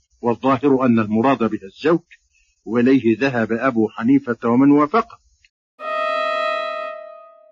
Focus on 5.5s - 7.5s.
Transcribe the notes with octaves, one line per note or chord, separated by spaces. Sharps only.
D#5 E5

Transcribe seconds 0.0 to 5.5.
والظاهر أن المراد بها الزوج وإليه ذهب أبو حنيفة ومن وافقه.